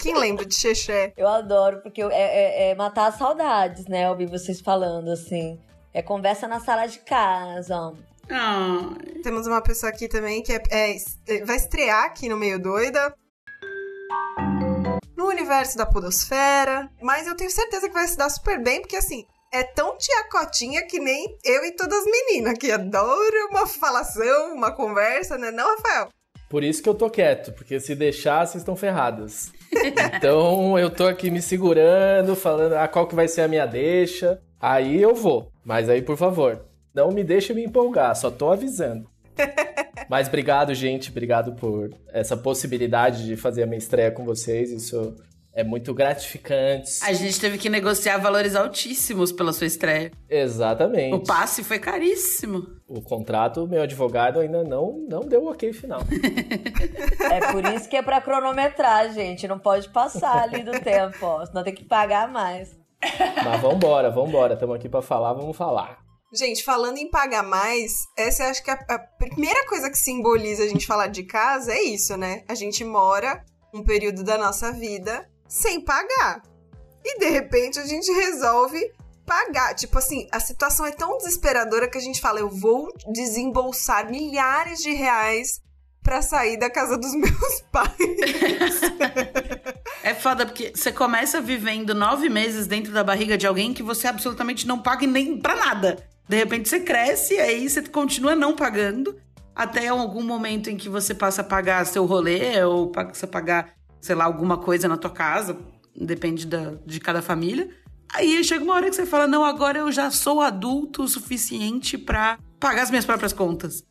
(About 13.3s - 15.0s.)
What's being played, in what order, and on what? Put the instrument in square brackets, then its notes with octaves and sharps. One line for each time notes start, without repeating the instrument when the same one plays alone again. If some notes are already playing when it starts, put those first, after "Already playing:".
[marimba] G#6
G4 G6
G#5 A#5 B5 C#6 D6 G6
F2 B2 D3 G3 C#4 D4
F#3 C5
G4 B4 E5 F#5 B5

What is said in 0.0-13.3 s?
Quem lembra de Xexé? Eu adoro, porque é, é- é matar as saudades, né? Ouvir vocês falando assim. É conversa na sala de casa. Ah, Temos uma pessoa aqui também que é, é- vai estrear aqui no Meio Doida,